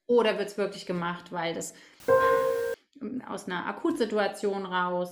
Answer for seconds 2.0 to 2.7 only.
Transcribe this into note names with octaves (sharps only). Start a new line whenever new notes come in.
A#4 C5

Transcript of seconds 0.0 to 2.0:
Oder wird es wirklich gemacht, weil das